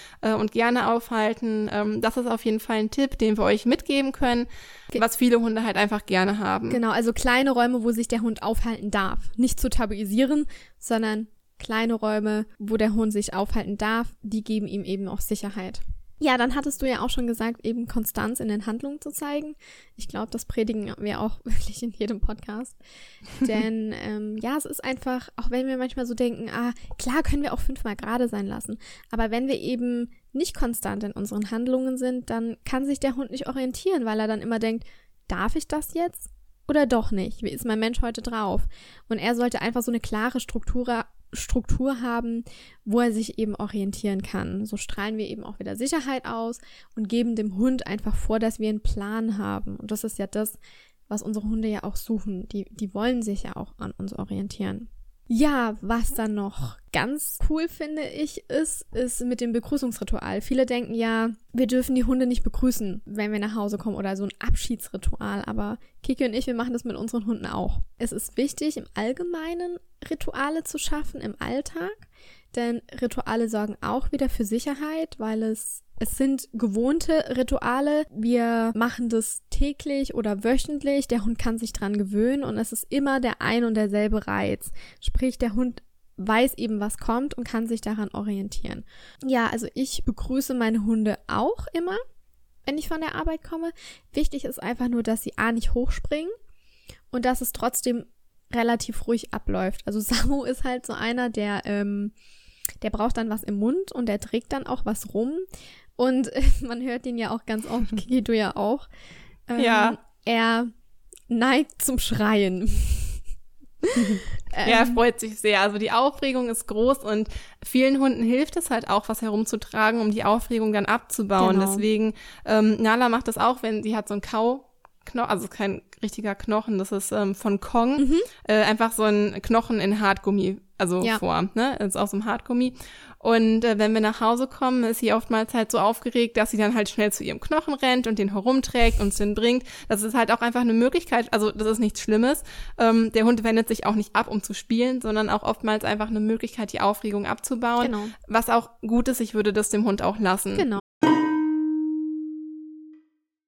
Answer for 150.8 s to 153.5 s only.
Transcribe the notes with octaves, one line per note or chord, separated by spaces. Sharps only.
D#4 B5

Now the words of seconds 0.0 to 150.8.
äh, und gerne aufhalten. Ähm, das ist auf jeden Fall ein Tipp, den wir euch mitgeben können, was viele Hunde halt einfach gerne haben. Genau, also kleine Räume, wo sich der Hund aufhalten darf. Nicht zu tabuisieren, sondern kleine Räume, wo der Hund sich aufhalten darf, die geben ihm eben auch Sicherheit. Ja, dann hattest du ja auch schon gesagt, eben Konstanz in den Handlungen zu zeigen. Ich glaube, das predigen wir auch wirklich in jedem Podcast. Denn ähm, ja, es ist einfach, auch wenn wir manchmal so denken, ah, klar können wir auch fünfmal gerade sein lassen. Aber wenn wir eben nicht konstant in unseren Handlungen sind, dann kann sich der Hund nicht orientieren, weil er dann immer denkt, darf ich das jetzt? Oder doch nicht? Wie ist mein Mensch heute drauf? Und er sollte einfach so eine klare Struktur Struktur haben, wo er sich eben orientieren kann. So strahlen wir eben auch wieder Sicherheit aus und geben dem Hund einfach vor, dass wir einen Plan haben. Und das ist ja das, was unsere Hunde ja auch suchen. Die, die wollen sich ja auch an uns orientieren. Ja, was dann noch ganz cool finde ich ist, ist mit dem Begrüßungsritual. Viele denken ja, wir dürfen die Hunde nicht begrüßen, wenn wir nach Hause kommen oder so ein Abschiedsritual. Aber Kiki und ich, wir machen das mit unseren Hunden auch. Es ist wichtig, im Allgemeinen Rituale zu schaffen im Alltag, denn Rituale sorgen auch wieder für Sicherheit, weil es es sind gewohnte Rituale. Wir machen das täglich oder wöchentlich. Der Hund kann sich dran gewöhnen und es ist immer der ein und derselbe Reiz. Sprich, der Hund weiß eben, was kommt und kann sich daran orientieren. Ja, also ich begrüße meine Hunde auch immer, wenn ich von der Arbeit komme. Wichtig ist einfach nur, dass sie A nicht hochspringen und dass es trotzdem relativ ruhig abläuft. Also Samu ist halt so einer, der, ähm, der braucht dann was im Mund und der trägt dann auch was rum. Und man hört ihn ja auch ganz oft, Kiki, du ja auch. Ähm, ja. Er neigt zum Schreien. ja, er ähm. freut sich sehr. Also die Aufregung ist groß und vielen Hunden hilft es halt auch, was herumzutragen, um die Aufregung dann abzubauen. Genau. Deswegen, ähm, Nala macht das auch, wenn sie hat so ein Kau Knochen, also kein richtiger Knochen, das ist ähm, von Kong, mhm. äh, einfach so ein Knochen in Hartgummi, also ja. Form, ne, ist aus dem Hartgummi. Und äh, wenn wir nach Hause kommen, ist sie oftmals halt so aufgeregt, dass sie dann halt schnell zu ihrem Knochen rennt und den herumträgt und den bringt. Das ist halt auch einfach eine Möglichkeit, also das ist nichts Schlimmes. Ähm, der Hund wendet sich auch nicht ab, um zu spielen, sondern auch oftmals einfach eine Möglichkeit, die Aufregung abzubauen. Genau. Was auch gut ist, ich würde das dem Hund auch lassen, genau.